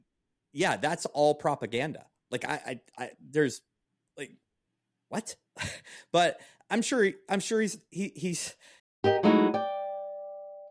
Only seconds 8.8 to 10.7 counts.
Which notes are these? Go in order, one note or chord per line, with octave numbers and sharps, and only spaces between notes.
G4 A#4 D#5 G5
F#3 G#3 A3 D#4 E4 F#4
D5 G5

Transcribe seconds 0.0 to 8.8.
yeah, that's all propaganda. Like I, I, I there's like what? but I'm sure I'm sure he's he, he's